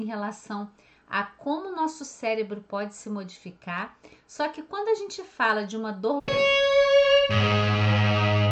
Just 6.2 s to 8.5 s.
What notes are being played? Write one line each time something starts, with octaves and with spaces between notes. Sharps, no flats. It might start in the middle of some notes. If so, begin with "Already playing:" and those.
C#5
G#2